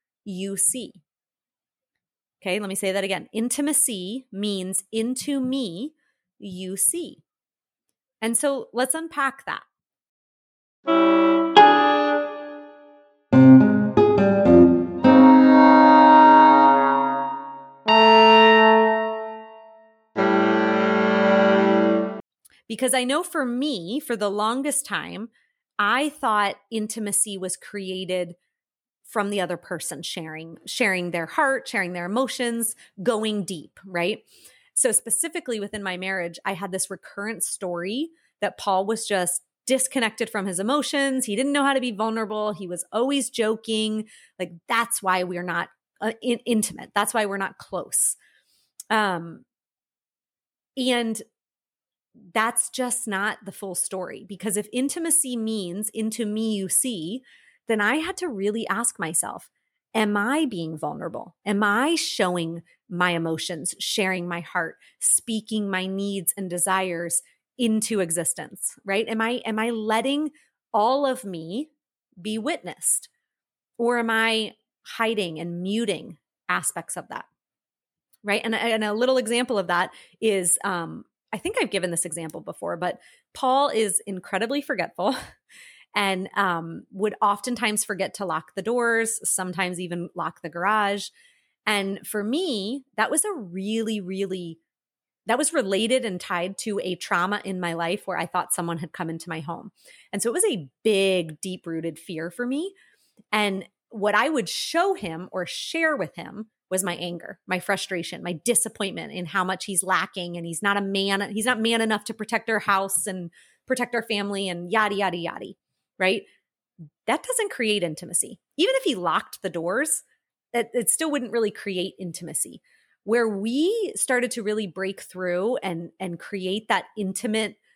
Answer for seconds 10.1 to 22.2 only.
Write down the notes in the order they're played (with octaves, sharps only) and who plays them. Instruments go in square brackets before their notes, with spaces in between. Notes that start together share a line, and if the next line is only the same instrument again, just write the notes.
[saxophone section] G3 C#4 E4
[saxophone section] D4 [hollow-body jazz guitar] G#4
[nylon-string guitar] C3
G#3
G#4
G3
F2
[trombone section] C#3 [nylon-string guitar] C4 [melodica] D#4 [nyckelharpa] A#5
[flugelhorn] A3 [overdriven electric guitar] A#5
[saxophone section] A2 G3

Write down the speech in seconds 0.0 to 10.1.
you see. Okay, let me say that again. Intimacy means into me, you see. And so let's unpack that.